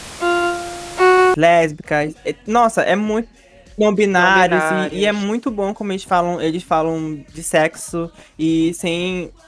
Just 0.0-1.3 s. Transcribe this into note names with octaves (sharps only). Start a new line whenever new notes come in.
F4
F#4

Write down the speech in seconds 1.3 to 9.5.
lésbicas. É- Nossa, é muito. Não binários, binários. E, e é muito bom como eles falam, eles falam de sexo e sem